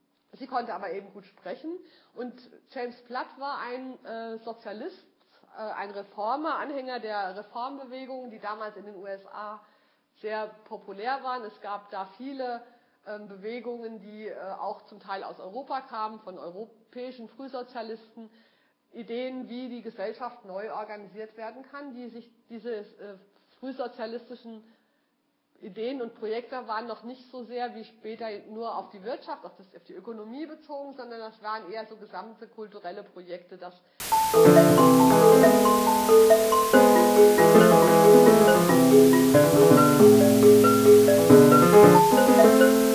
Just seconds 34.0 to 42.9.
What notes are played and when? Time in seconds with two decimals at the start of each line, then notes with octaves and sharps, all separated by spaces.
34.12 A5
34.34 E3 A4
34.45 D3 F3
34.56 E5
34.69 D3
34.78 C3 E3 C6
35.00 A5
35.10 E3 G#3
35.22 A4
35.32 C4
35.43 G#3 B3 E5
35.65 C6
35.87 A5
36.09 A4
36.30 E5
36.52 C6
36.73 G#3 B3 C5
36.96 F4
37.16 G#4
37.38 E3 G#3 F4
37.54 F3 A3
37.60 C5
37.71 E3 G#3
37.82 F4
37.87 E3 G#3
38.04 G#4
38.13 B3
38.26 A3 F4
38.41 G#3
38.48 C5
38.55 F3
38.69 C3 E3 F4
38.91 G#4
39.13 F4
39.34 D3 D5
39.44 E3
39.52 D3 G#4
39.61 E3
39.70 B2 D3
39.77 B4
39.99 A2 C3 G#4
40.21 D5
40.43 G#4
40.64 B4
40.86 G#4
41.08 D5
41.18 E3
41.29 B2 D3 G#4
41.52 B4
41.62 F3
41.72 G#3 G#4
41.83 D3 F3
41.95 A5
42.11 G#3 B3
42.17 C5
42.27 G#3 B3
42.39 E5
42.44 A3 C4
42.61 C5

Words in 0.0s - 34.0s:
Sie konnte aber eben gut sprechen. Und James Platt war ein äh, Sozialist, ein Reformer, Anhänger der Reformbewegung, die damals in den USA sehr populär waren. Es gab da viele ähm, Bewegungen, die äh, auch zum Teil aus Europa kamen, von europäischen Frühsozialisten. Ideen, wie die Gesellschaft neu organisiert werden kann, die sich diese äh, frühsozialistischen Ideen und Projekte waren noch nicht so sehr wie später nur auf die Wirtschaft, auf, das, auf die Ökonomie bezogen, sondern das waren eher so gesamte kulturelle Projekte, das